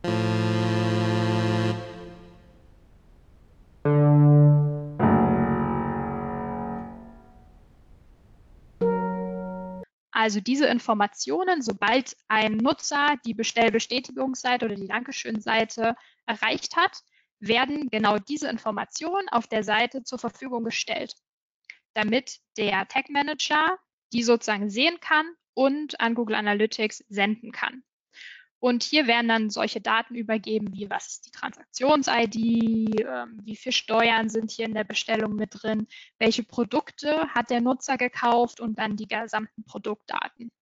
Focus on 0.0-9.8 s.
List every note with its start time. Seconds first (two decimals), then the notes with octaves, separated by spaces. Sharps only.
0.04 A2 F3
3.85 D3
4.99 F#1 D2
8.81 F#3 A#4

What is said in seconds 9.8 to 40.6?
Also diese Informationen, sobald ein Nutzer die Bestellbestätigungsseite oder die Dankeschön-Seite erreicht hat, werden genau diese Informationen auf der Seite zur Verfügung gestellt, damit der Tag Manager die sozusagen sehen kann und an Google Analytics senden kann. Und hier werden dann solche Daten übergeben, wie was ist die Transaktions-ID, ähm, wie viel Steuern sind hier in der Bestellung mit drin, welche Produkte hat der Nutzer gekauft und dann die gesamten Produktdaten.